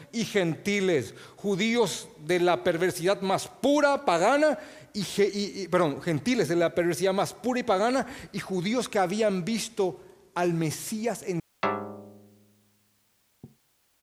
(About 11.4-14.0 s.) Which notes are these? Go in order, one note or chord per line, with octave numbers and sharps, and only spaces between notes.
G#2 G3 D4 C#5 E5